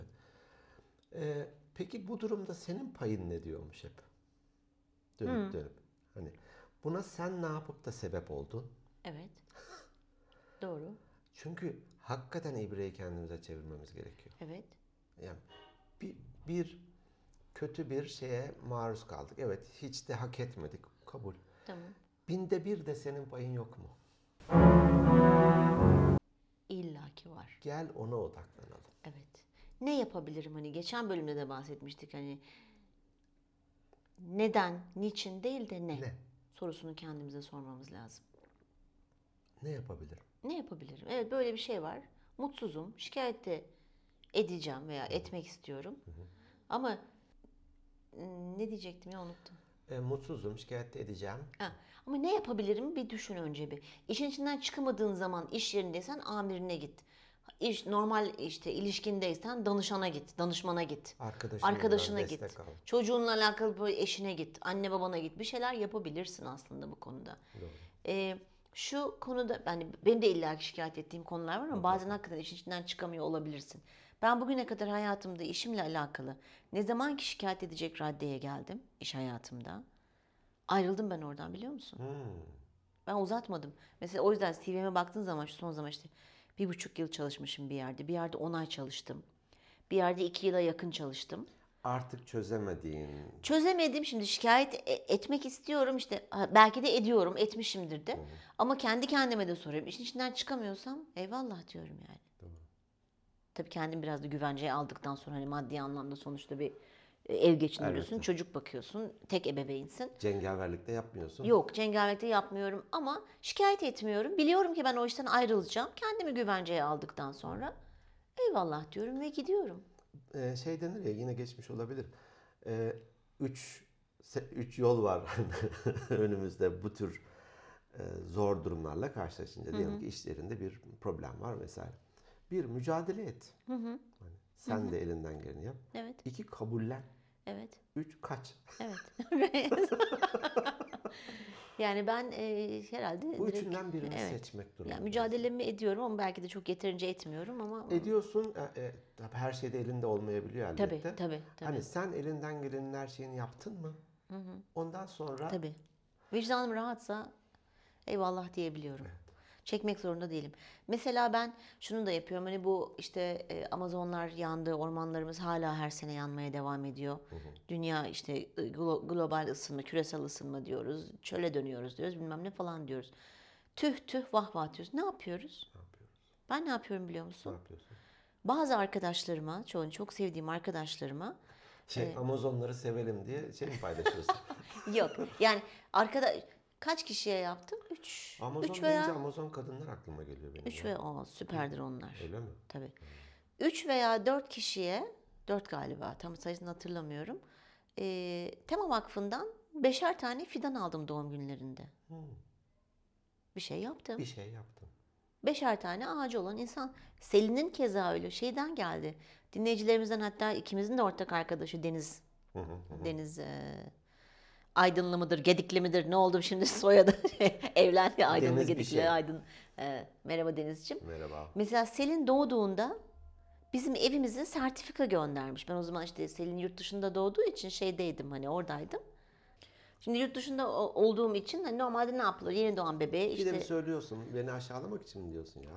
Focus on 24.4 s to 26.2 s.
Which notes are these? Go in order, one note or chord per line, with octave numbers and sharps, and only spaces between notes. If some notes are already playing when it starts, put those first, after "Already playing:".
D2 E3 F3 C#4
E3 F#3 B3
C#2 F#2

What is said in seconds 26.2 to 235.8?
İlla ki var. Gel ona odaklanalım. Evet. Ne yapabilirim hani geçen bölümde de bahsetmiştik hani neden, niçin değil de ne, Ne? Sorusunu kendimize sormamız lazım. Ne yapabilirim? Ne yapabilirim? Evet böyle bir şey var. Mutsuzum, şikayet de edeceğim veya etmek istiyorum. Ama ım, ne diyecektim ya unuttum. E, mutsuzum, şikayet de edeceğim. Ha, ama ne yapabilirim bir düşün önce bir. İşin içinden çıkamadığın zaman iş yerindeysen amirine git. İş, normal işte ilişkindeysen danışana git, danışmana git. Arkadaşından Arkadaşına git. al. Çocuğunla alakalı böyle eşine git, anne babana git. Bir şeyler yapabilirsin aslında bu konuda. Ee, şu konuda yani benim de illa şikayet ettiğim konular var ama bazen hakikaten işin içinden çıkamıyor olabilirsin. Ben bugüne kadar hayatımda işimle alakalı ne zaman ki şikayet edecek raddeye geldim iş hayatımda. Ayrıldım ben oradan biliyor musun? Ben uzatmadım. Mesela o yüzden CV'me baktığın zaman şu son zaman işte bir buçuk yıl çalışmışım bir yerde. Bir yerde on ay çalıştım. Bir yerde iki yıla yakın çalıştım. Artık çözemediğin Çözemedim şimdi şikayet e- etmek istiyorum işte belki de ediyorum etmişimdir de. Ama kendi kendime de soruyorum. İşin içinden çıkamıyorsam eyvallah diyorum yani. Tabii kendim biraz da güvenceye aldıktan sonra hani maddi anlamda sonuçta bir ev geçindiriyorsun, Elbette. çocuk bakıyorsun, tek ebeveynsin. cengaverlikte yapmıyorsun. Yok cengaverlikte yapmıyorum ama şikayet etmiyorum. Biliyorum ki ben o işten ayrılacağım. Kendimi güvenceye aldıktan sonra eyvallah diyorum ve gidiyorum. e, şey denir ya yine geçmiş olabilir. E, üç, üç yol var önümüzde bu tür e, zor durumlarla karşılaşınca. Diyelim ki iş yerinde bir problem var vesaire. Bir, mücadele et. Hani sen de elinden geleni yap. Evet. İki, kabullen. Evet. Üç, kaç. Evet. yani ben e, herhalde Bu direkt- üçünden birini evet. seçmek Yani durumundayız. mücadelemi ediyorum ama belki de çok yeterince etmiyorum ama Ediyorsun. e, e, tabii her şey de elinde olmayabiliyor elbette. Tabii, tabii, tabii. Hani sen elinden gelenin her şeyini yaptın mı? Ondan sonra tabii. Vicdanım rahatsa eyvallah diyebiliyorum. Çekmek zorunda değilim. Mesela ben şunu da yapıyorum. Hani bu işte e, Amazonlar yandı, ormanlarımız hala her sene yanmaya devam ediyor. Dünya işte e, glo- global ısınma, küresel ısınma diyoruz. Çöle dönüyoruz diyoruz, bilmem ne falan diyoruz. Tüh tüh vah vah diyoruz. Ne yapıyoruz? ne yapıyoruz? Ben ne yapıyorum biliyor Ne musun? yapıyorsun? Bazı arkadaşlarıma, çoğunu çok sevdiğim arkadaşlarıma Şey Amazonları sevelim diye şey mi paylaşıyorsun? yok. Yani arkadaş kaç kişiye yaptım? Üç. Amazon üç veya Amazon kadınlar aklıma geliyor benim. üç ya. ve o süperdir onlar. Öyle mi? Tabii. Üç veya dört kişiye, dört galiba tam sayısını hatırlamıyorum. Ee, Tema Vakfı'ndan beşer tane fidan aldım doğum günlerinde. Bir şey yaptım. Bir şey yaptım. Beşer tane ağacı olan insan. Selin'in keza öyle şeyden geldi. Dinleyicilerimizden hatta ikimizin de ortak arkadaşı Deniz. Deniz e, Aydınlı mıdır, Gedikli midir? Ne oldu şimdi soyadı? Evlendi Aydınlı Deniz Gedikli şey. Aydın. E, merhaba Denizciğim. Merhaba. Mesela Selin doğduğunda bizim evimize sertifika göndermiş. Ben o zaman işte Selin yurt dışında doğduğu için şeydeydim hani oradaydım. Şimdi yurt dışında olduğum için hani normalde ne yapılır? Yeni doğan bebeğe Bir de mi işte söylüyorsun? Beni aşağılamak için mi diyorsun ya?